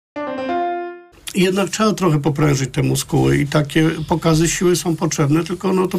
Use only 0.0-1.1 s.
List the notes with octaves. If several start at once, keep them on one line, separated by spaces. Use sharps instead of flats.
D4
C4
C4
F4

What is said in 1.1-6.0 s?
jednak trzeba trochę poprężyć te muskuły i takie pokazy siły są potrzebne, tylko no to